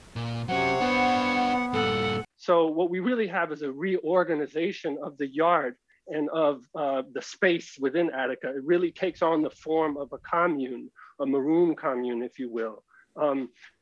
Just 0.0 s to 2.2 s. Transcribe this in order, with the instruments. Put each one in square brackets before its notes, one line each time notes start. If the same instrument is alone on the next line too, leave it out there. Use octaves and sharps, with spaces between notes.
[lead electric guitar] A#2
[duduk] C3 [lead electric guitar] F#3 C#4 [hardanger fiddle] C5 C#5 [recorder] F#5
[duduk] B3 [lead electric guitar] D4 B4
[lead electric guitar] G2 A#2 [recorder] A4 [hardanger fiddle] F#5